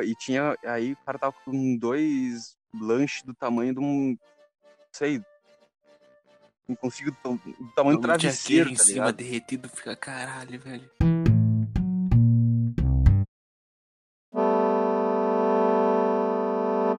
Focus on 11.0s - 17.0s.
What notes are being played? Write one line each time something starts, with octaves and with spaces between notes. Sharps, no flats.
E3
A2
F#3
A#2
C2
G2
G3 A3 B3